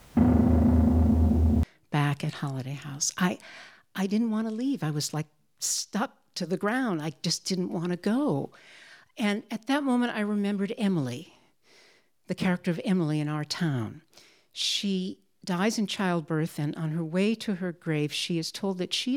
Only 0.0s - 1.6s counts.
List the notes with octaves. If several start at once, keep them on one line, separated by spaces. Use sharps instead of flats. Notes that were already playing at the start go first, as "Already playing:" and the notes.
D#1 E2 A3 B3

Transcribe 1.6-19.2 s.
back at Holiday House. I, I didn't want to leave. I was like stuck to the ground. I just didn't want to go. And at that moment, I remembered Emily, the character of Emily in our town. She dies in childbirth, and on her way to her grave, she is told that she